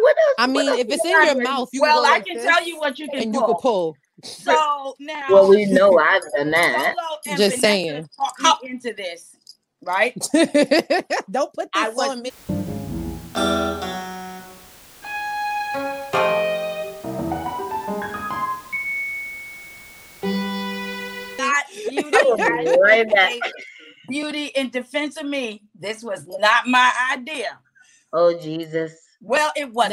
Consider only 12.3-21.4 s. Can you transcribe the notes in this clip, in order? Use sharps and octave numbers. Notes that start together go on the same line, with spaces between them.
G2 D#3 F3 D4
G#1 C#2 C#3
A#1 E2
E2 G3 D6
F#3
G#5
C#4
F3 A3 G4 D#5 G#5
C2
E2
F#5
B5
G4
A5
G#3
G#6
D#6
C6
C#7
G3 G4 B4